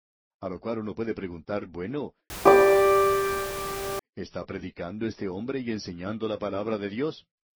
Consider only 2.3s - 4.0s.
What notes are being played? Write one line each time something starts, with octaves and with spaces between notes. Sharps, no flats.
G4 D5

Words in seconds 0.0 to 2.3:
A lo cual uno puede preguntar, bueno,